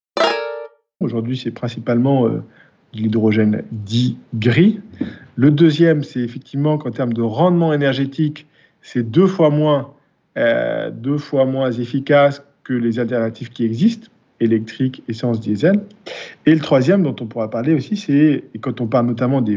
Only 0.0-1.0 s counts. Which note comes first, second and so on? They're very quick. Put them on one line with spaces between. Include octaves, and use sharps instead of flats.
D5 E5 A#4 G#5 A4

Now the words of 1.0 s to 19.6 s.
Aujourd'hui, c'est principalement euh, de l'hydrogène dit gris. Le deuxième, c'est effectivement qu'en termes de rendement énergétique, c'est deux fois moins, euh, deux fois moins efficace que les alternatives qui existent, électrique, essence, diesel. Et le troisième, dont on pourra parler aussi, c'est, et quand on parle notamment des